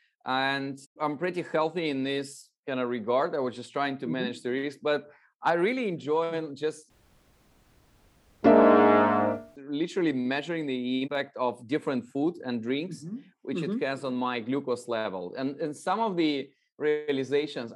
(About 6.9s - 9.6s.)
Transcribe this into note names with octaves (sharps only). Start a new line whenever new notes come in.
G#2 A#3 D4 E5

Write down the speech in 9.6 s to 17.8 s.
literally measuring the impact of different food and drinks, mm-hmm. which mm-hmm. it has on my glucose level. And and some of the realizations,